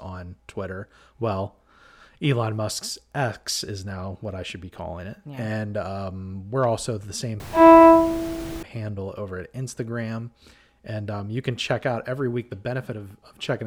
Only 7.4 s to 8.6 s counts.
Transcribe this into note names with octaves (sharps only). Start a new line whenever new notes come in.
E4